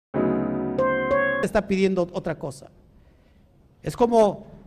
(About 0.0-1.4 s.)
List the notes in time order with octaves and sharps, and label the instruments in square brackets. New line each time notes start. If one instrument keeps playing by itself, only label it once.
[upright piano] D2 C#3 F#3 B3 D#4
[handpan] C5
C#5